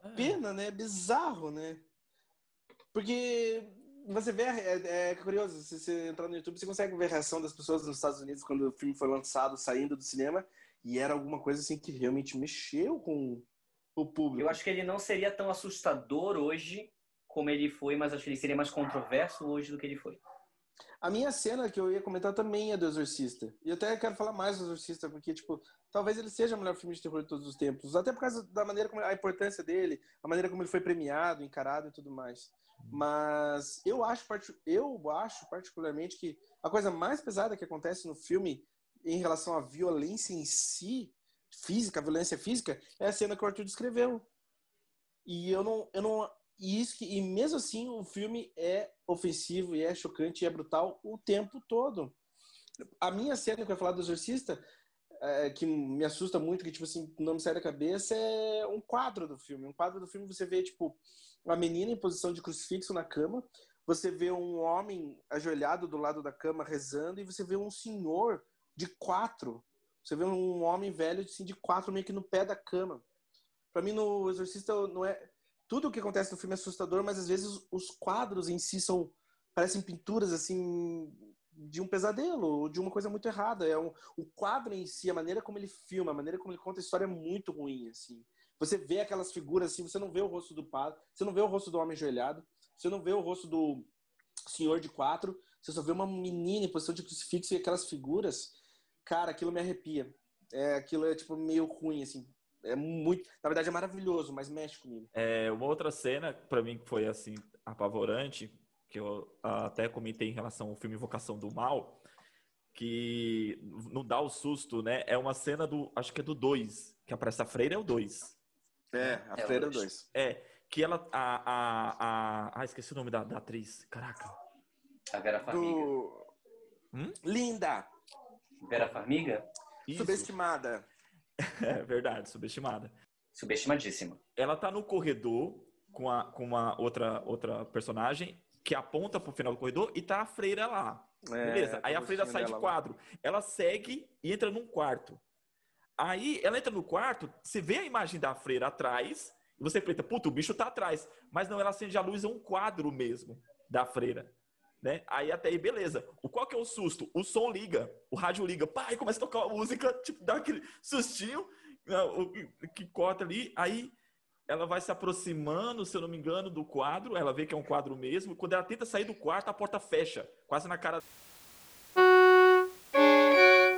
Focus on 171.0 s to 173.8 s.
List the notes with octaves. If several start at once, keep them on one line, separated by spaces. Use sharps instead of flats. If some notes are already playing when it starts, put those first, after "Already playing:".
F#4
D4 G#4 C#5
F#4 D7